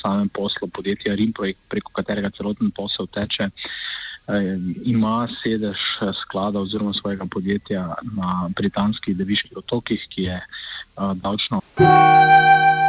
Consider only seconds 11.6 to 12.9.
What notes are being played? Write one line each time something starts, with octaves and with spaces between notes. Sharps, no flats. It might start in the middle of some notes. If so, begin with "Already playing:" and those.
D#3 F#4 G5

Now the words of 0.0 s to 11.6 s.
samem poslu podjetja Rim Projekt, preko katerega celoten posel teče, ima sedež sklada oziroma svojega podjetja na britanskih deviških otokih, ki je uh, davčna